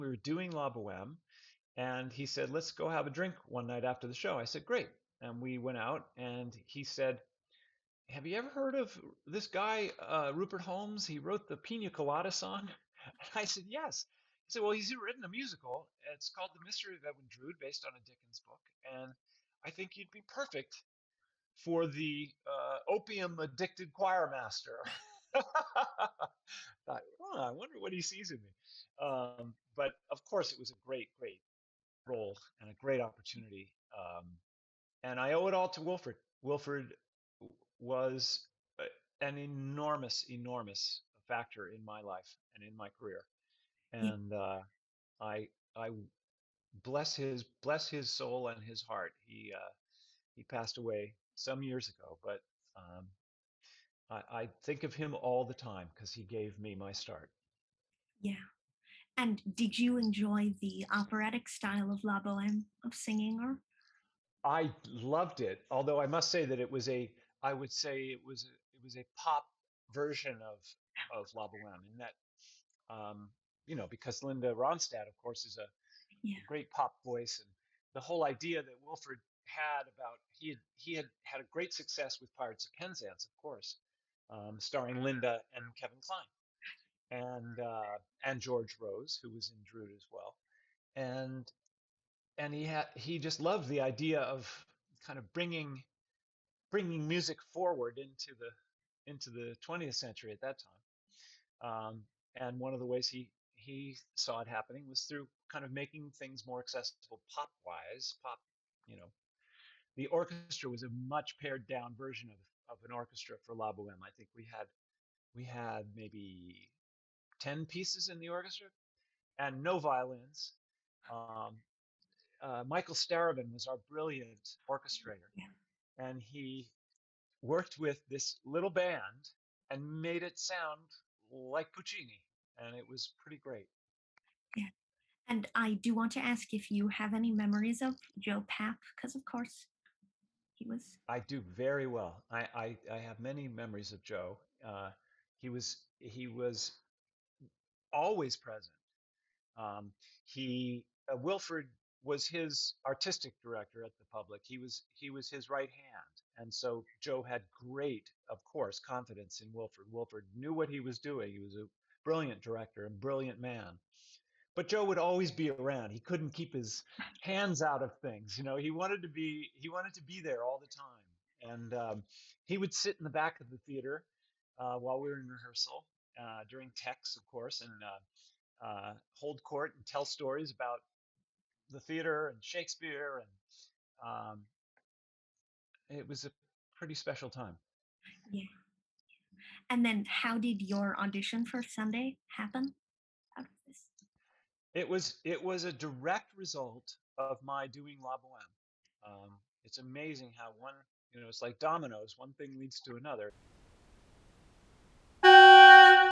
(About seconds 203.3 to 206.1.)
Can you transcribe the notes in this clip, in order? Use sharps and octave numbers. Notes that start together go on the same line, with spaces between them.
F#4 G5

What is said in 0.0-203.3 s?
We were doing La Boheme, and he said, "Let's go have a drink one night after the show." I said, "Great." And we went out, and he said, "Have you ever heard of this guy, uh, Rupert Holmes? He wrote the Pina Colada song." And I said, "Yes." He said, "Well, he's written a musical. It's called The Mystery of Edwin Drood, based on a Dickens book, and I think you'd be perfect for the uh, opium addicted choir master." Thought, oh, I wonder what he sees in me. Um, but of course, it was a great, great role and a great opportunity. Um, and I owe it all to Wilford. Wilford was an enormous, enormous factor in my life and in my career. And uh, I, I bless his bless his soul and his heart. He uh, he passed away some years ago, but um, I, I think of him all the time because he gave me my start. Yeah. And did you enjoy the operatic style of La Boheme of singing or? I loved it, although I must say that it was a I would say it was a, it was a pop version of of La Boheme in that um, you know because Linda Ronstadt of course is a Yeah. great pop voice and the whole idea that Wilford had about he had he had had a great success with Pirates of Penzance of course um, starring Linda and Kevin Kline and uh, and George Rose, who was in Drood as well, and and he had he just loved the idea of kind of bringing bringing music forward into the into the 20th century at that time. Um, and one of the ways he he saw it happening was through kind of making things more accessible pop wise, pop, you know. The orchestra was a much pared down version of of an orchestra for La Boheme. I think we had we had maybe 10 pieces in the orchestra and no violins. Um, uh, Michael Starobin was our brilliant orchestrator, and he worked with this little band and made it sound like Puccini, and it was pretty great. Yeah. And I do want to ask if you have any memories of Joe Papp, because of course he was. I do very well. I, I, I have many memories of Joe. Uh, he was he was always present. Um, he uh, Wilford was his artistic director at the public. He was he was his right hand, and so Joe had great, of course, confidence in Wilford. Wilford knew what he was doing. He was a brilliant director and brilliant man. But Joe would always be around. He couldn't keep his hands out of things. You know, he wanted to be he wanted to be there all the time, and um, he would sit in the back of the theater uh, while we were in rehearsal uh, during techs, of course, and uh, uh, hold court and tell stories about the theater and Shakespeare, and um, it was a pretty special time. Yeah. And then how did your audition for Sunday happen out of this? It was it was a direct result of my doing La Boheme. Um, it's amazing how one you know it's like dominoes. One thing leads to another.